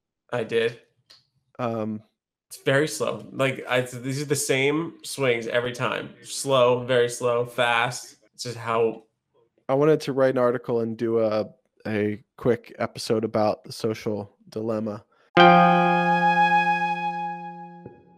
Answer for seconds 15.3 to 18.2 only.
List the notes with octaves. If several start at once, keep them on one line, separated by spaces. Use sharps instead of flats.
F3 G5 G#5